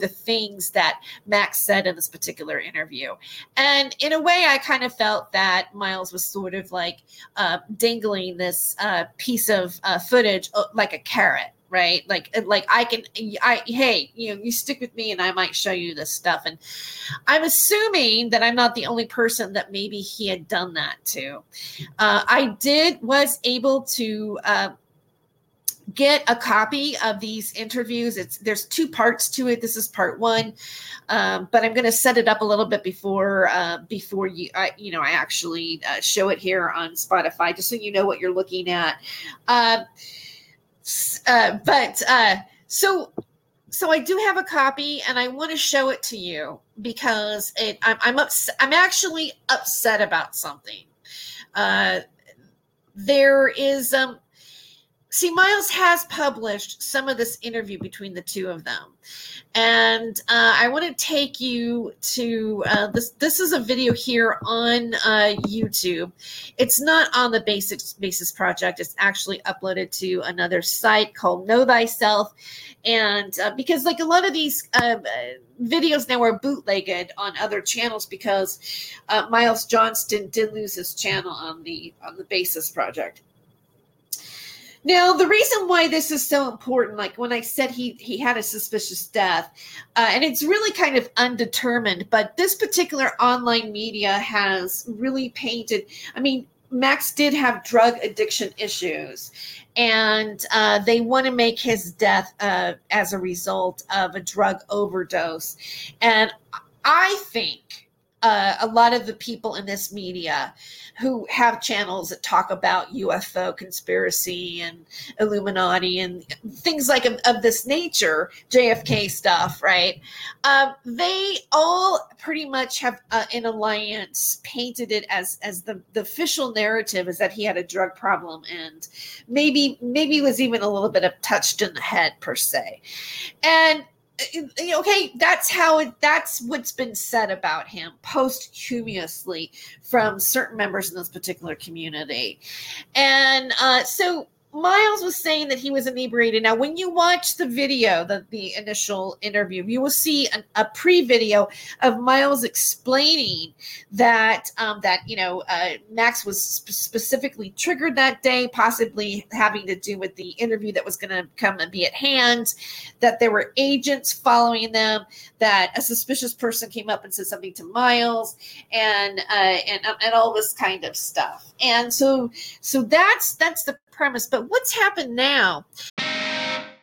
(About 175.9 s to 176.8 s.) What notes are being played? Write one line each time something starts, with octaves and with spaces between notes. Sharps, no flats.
C4 D#4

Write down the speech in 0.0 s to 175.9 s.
the things that Max said in this particular interview, and in a a way, I kind of felt that Miles was sort of like uh, dangling this uh, piece of uh, footage uh, like a carrot, right? Like, like I can, I hey, you know, you stick with me, and I might show you this stuff. And I'm assuming that I'm not the only person that maybe he had done that to. Uh, I did was able to uh, get a copy of these interviews, it's there's two parts to it. This is part one, um, but I'm going to set it up a little bit before uh, before you I, you know I actually uh, show it here on Spotify, just so you know what you're looking at. Uh, uh, but uh, so so I do have a copy, and I want to show it to you because it, I'm I'm upset. I'm actually upset about something. Uh, there is um see miles has published some of this interview between the two of them. And uh, i want to take you to uh, this this is a video here on uh, youtube. It's not on the basics basis project. It's actually uploaded to another site called know thyself. And uh, because like a lot of these uh, videos now are bootlegged on other channels because uh, miles johnston did lose his channel on the on the basis project now, the reason why this is so important, like when I said he he had a suspicious death, uh, and it's really kind of undetermined, but this particular online media has really painted. I mean, Max did have drug addiction issues, and uh, they want to make his death uh, as a result of a drug overdose. And I think uh, a lot of the people in this media who have channels that talk about UFO conspiracy and Illuminati and things like of, of this nature, JFK stuff, right? Um, they all pretty much have uh, an alliance painted it as as the, the official narrative is that he had a drug problem and maybe maybe was even a little bit of touched in the head per se, and okay that's how it that's what's been said about him posthumously from certain members in this particular community. And uh, so Miles was saying that he was inebriated. Now, when you watch the video, the, the initial interview, you will see an, a pre-video of Miles explaining that um, that you know uh, Max was sp- specifically triggered that day, possibly having to do with the interview that was going to come and be at hand. That there were agents following them. That a suspicious person came up and said something to Miles, and uh, and and all this kind of stuff. And so so that's that's the premise. But what's happened now